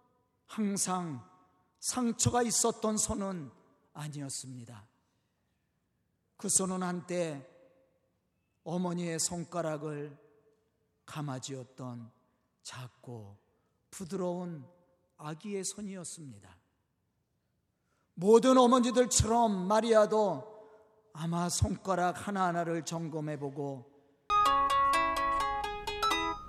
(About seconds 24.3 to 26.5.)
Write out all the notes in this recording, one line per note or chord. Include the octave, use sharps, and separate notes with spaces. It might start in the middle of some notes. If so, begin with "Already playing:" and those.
Already playing: G#4 D#6
C#4
C#4
E4
C#4
G#4
G#4
G#4
E6
E4 D#6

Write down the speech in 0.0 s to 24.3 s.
항상 상처가 있었던 손은 아니었습니다. 그 손은 한때 어머니의 손가락을 감아쥐었던 작고 부드러운 아기의 손이었습니다. 모든 어머니들처럼 마리아도 아마 손가락 하나하나를 점검해 보고